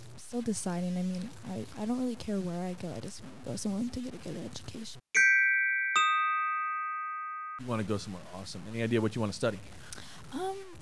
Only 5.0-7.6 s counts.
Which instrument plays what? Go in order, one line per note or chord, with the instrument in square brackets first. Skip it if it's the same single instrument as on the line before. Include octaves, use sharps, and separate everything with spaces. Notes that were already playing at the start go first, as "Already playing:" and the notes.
[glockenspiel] G6 B6 C#7 D7
D#6 E7